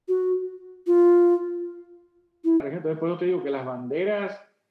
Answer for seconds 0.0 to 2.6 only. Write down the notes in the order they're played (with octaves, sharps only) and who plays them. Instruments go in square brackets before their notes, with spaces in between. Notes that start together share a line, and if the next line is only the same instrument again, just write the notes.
[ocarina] F#4
F4
E4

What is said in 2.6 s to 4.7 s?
región. Entonces, por eso te digo que las banderas